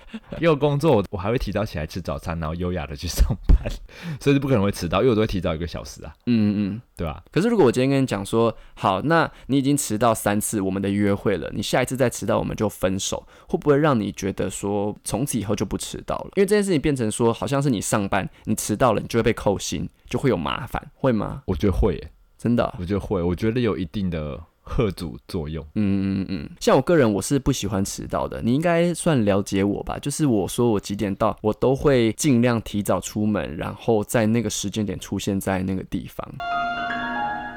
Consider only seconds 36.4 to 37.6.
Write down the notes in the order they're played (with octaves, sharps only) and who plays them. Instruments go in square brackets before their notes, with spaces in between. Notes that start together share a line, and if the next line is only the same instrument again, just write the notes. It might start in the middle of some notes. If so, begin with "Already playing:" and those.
Already playing: [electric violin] F5 [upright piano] C#6
[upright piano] D#6
F#6
G#6
A#5
G#5
F#5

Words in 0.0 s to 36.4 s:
因为工作，我我还会提早起来吃早餐，然后优雅的去上班，所以是不可能会迟到，因为我都会提早一个小时啊，嗯嗯。对吧？可是如果我今天跟你讲说，好，那你已经迟到三次我们的约会了，你下一次再迟到我们就分手，会不会让你觉得说从此以后就不迟到了？因为这件事情变成说，好像是你上班你迟到了，你就会被扣薪，就会有麻烦，会吗？我觉得会耶，真的哦、我觉得会，我觉得有一定的贺主作用。嗯嗯嗯，像我个人我是不喜欢迟到的，你应该算了解我吧？就是我说我几点到，我都会尽量提早出门，然后在那个时间点出现在那个地方。